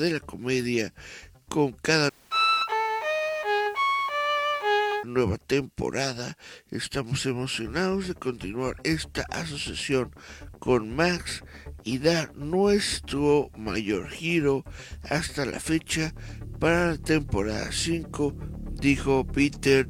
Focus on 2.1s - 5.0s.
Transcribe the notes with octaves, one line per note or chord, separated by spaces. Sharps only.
E6
A4
D#5
G#4
C#6
D5
G#4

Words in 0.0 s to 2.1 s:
de la comedia con cada